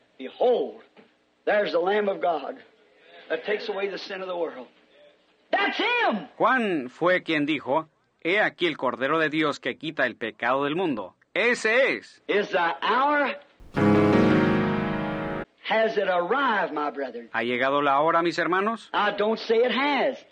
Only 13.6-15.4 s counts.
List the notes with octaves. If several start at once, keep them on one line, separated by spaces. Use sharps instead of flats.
G#2 C#3 E3
E3 G#3
F#3 A#3
D#3 F#3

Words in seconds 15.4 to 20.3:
has it arrived, my brethren? ¿Ha llegado la hora, mis hermanos? I don't say it has.